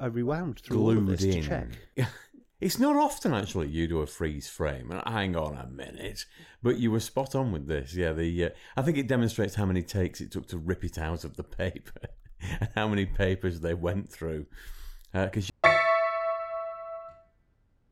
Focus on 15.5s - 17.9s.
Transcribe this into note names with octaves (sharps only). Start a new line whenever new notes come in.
E5 C#6 A6 B6 C#7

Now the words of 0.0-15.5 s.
I rewound through all of this in. to check. It's not often actually you do a freeze frame. And hang on a minute, but you were spot on with this. Yeah, the uh, I think it demonstrates how many takes it took to rip it out of the paper and how many papers they went through. Because